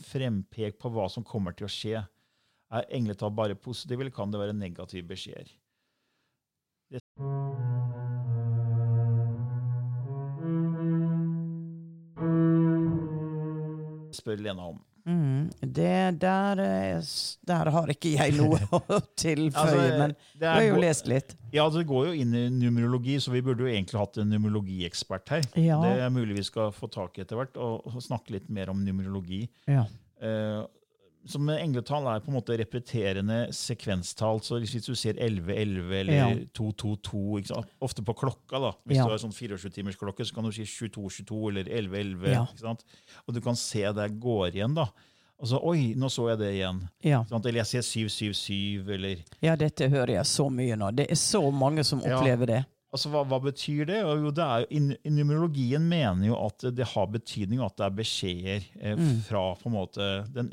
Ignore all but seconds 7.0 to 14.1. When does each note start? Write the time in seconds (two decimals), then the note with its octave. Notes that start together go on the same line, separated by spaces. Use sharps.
7.18 C#3
7.54 B2
7.90 B2
8.25 A#2
9.33 B2
10.03 C#3
10.39 E3
10.75 E3
12.17 E3
12.89 D#3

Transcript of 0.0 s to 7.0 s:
frempek på hva som kommer til å skje? Er engletall bare positive, eller kan det være negative beskjeder? Det